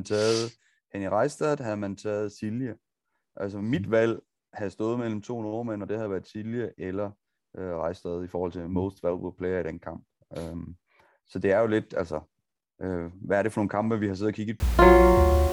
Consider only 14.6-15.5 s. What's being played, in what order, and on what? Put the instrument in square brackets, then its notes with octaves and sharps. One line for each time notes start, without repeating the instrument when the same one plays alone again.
[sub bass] A#1
[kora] F#3 F4
[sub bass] D2